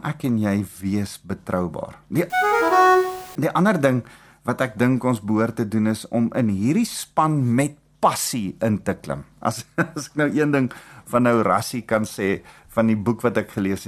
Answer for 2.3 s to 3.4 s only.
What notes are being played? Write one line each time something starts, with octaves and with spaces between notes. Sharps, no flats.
F#5
G#4
A#4
E4
F#4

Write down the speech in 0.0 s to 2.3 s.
ek en jy wees betroubaar. Die